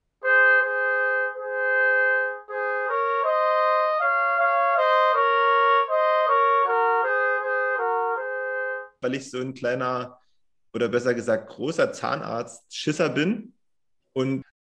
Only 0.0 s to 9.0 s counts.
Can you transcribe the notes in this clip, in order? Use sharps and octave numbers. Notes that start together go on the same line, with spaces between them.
G#4 C5
G#4 C5
G#4 C5
G#4 C5
A#4 C#5
C5 D#5
C#5 F5
C#5 F5
C5 D#5
A#4 C#5
C5 D#5
A#4 C#5
F#4 A#4
G#4 C5
G#4 C5
F#4 A#4
G#4 C5